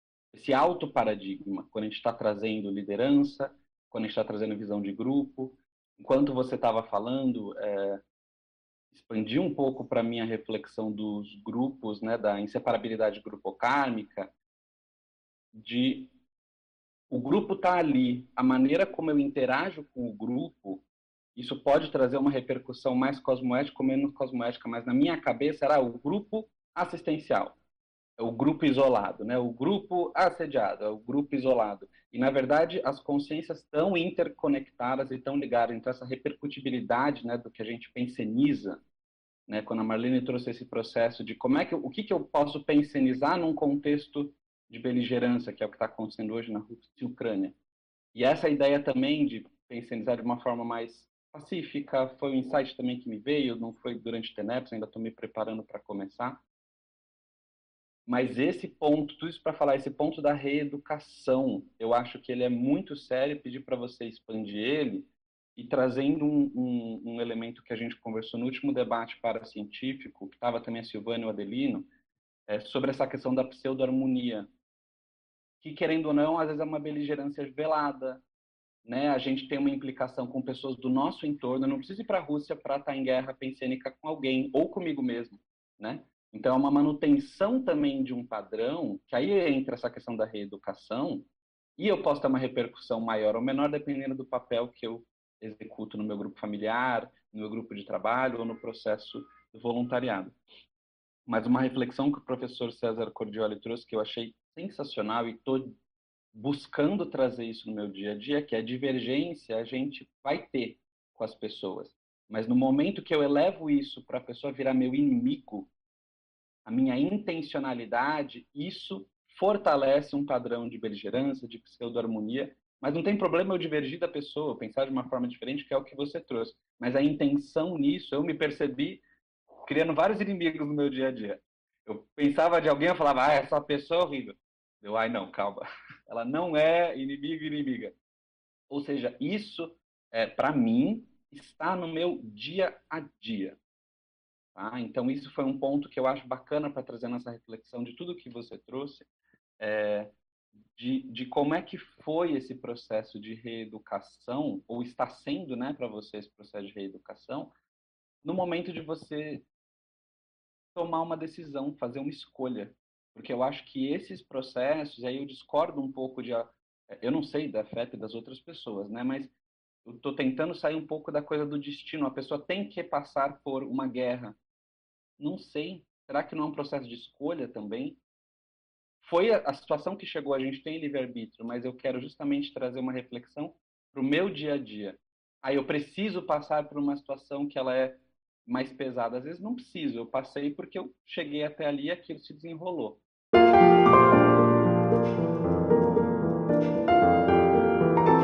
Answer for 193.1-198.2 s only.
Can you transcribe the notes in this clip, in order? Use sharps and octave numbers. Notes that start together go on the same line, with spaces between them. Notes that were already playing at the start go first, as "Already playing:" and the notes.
A#3 F4 F5
G4 G5
F3
A#2 D6
C5 C6
A#2 D4 D5
A#3
F3
A#3
E3
F2
F2 A#3 A#4
A#3
E3
A#3 D4 D5
E3
F4 F5
F2
F2 G4 G5
A#3
E3
A#5
C4 A4 A5